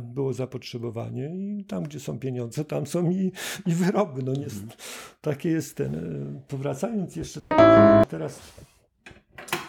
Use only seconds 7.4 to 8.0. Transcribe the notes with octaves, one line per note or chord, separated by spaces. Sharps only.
D#4
A1 E4
G#2